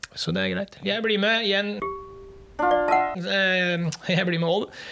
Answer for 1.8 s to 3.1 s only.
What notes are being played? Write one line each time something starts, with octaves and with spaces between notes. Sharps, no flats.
G4
D4 F4
D5
D#5 E5 F#5 A5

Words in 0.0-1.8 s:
så det er greit. Jeg blir med igjen.